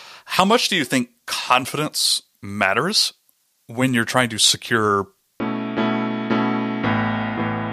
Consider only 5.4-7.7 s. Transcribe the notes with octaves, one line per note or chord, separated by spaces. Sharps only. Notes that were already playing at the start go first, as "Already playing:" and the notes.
Already playing: B2 A3 C#4 E4
B2 A3 C#4 E4
B2 A3 C#4 E4
A1 A2 E3 B3
A1 A2 E3 B3